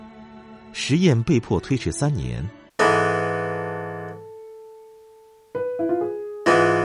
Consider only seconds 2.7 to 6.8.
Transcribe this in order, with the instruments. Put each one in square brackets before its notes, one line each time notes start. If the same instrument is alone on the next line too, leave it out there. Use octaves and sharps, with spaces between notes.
[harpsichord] G#2 E3 B3 [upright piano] A4
[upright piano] B4
E4
F4
G#4
[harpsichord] G#2 E3 B3 [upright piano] F4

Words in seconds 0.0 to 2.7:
实验被迫推迟三年，